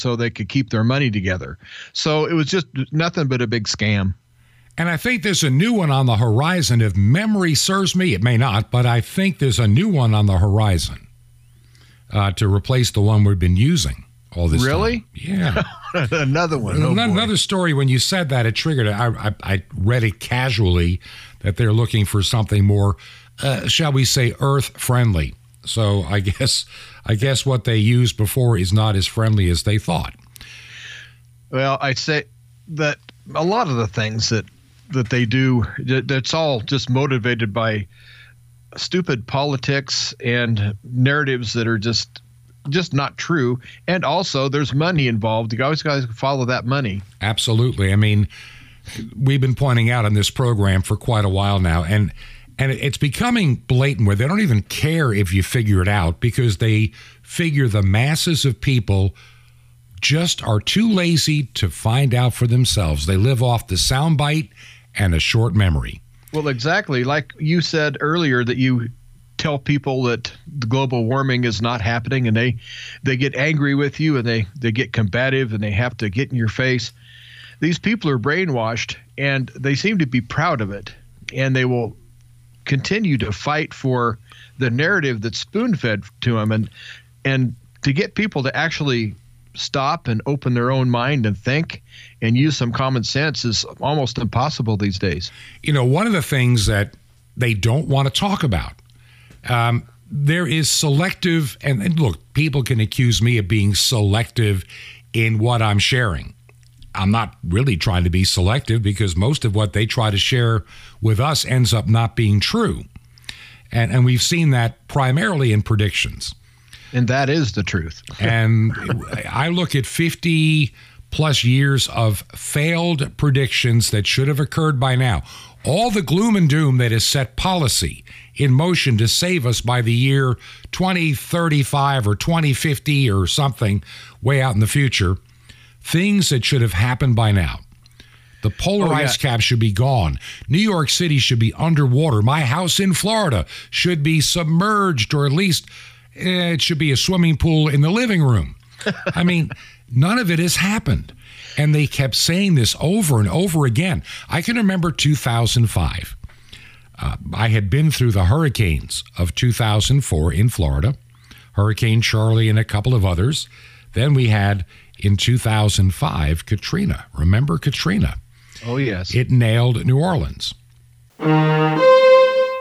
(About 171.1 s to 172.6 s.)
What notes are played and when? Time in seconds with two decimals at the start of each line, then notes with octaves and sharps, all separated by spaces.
171.22 D#3
171.80 C5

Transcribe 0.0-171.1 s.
so they could keep their money together. So it was just nothing but a big scam. And I think there's a new one on the horizon. If memory serves me, it may not, but I think there's a new one on the horizon uh, to replace the one we've been using all this Really? time. Yeah. Another one. Oh, Another boy. story. When you said that, it triggered. it. I, I, I read it casually that they're looking for something more, uh, shall we say, earth friendly. So I guess I guess what they used before is not as friendly as they thought. Well, I'd say that a lot of the things that that they do, that- that's all just motivated by stupid politics and narratives that are just just not true. And also, there's money involved. You always got to follow that money. Absolutely. I mean, we've been pointing out in this program for quite a while now, and and it's becoming blatant where they don't even care if you figure it out because they figure the masses of people just are too lazy to find out for themselves. They live off the soundbite and a short memory. Well, exactly. Like you said earlier, that you tell people that the global warming is not happening, and they they get angry with you, and they they get combative, and they have to get in your face. These people are brainwashed, and they seem to be proud of it, and they will continue to fight for the narrative that's spoon fed to them, and and to get people to actually stop and open their own mind and think and use some common sense is almost impossible these days. you know, one of the things that they don't want to talk about, um, there is selective, and, and look, people can accuse me of being selective in what I'm sharing. I'm not really trying to be selective because most of what they try to share with us ends up not being true. And, and we've seen that primarily in predictions. And that is the truth. And I look at 50 plus years of failed predictions that should have occurred by now. All the gloom and doom that has set policy in motion to save us by the year 2035 or 2050 or something way out in the future, things that should have happened by now. The polar Oh, yeah. ice cap should be gone. New York City should be underwater. My house in Florida should be submerged, or at least eh, it should be a swimming pool in the living room. I mean, none of it has happened. And they kept saying this over and over again. I can remember 2005. Uh, I had been through the hurricanes of 2004 in Florida, Hurricane Charley, and a couple of others. Then we had in 2005 Katrina. Remember Katrina? Oh yes. It nailed New Orleans.